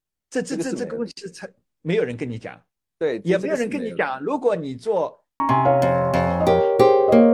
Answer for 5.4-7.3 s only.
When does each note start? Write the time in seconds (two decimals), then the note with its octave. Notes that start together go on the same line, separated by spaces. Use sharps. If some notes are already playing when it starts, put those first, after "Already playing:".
Already playing: C#4 A#5 C#6
5.49 C3 G#5 C6
5.65 C#5 F5
5.82 F2
6.14 F2
6.40 D#5
6.47 G4 A#4 C#5
6.79 G4 G#4 C5
7.08 D#5
7.12 A#3 A#4 C#5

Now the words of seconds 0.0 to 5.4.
这这这这个东西是没有人跟你讲。对，也没有人跟你讲，如果你做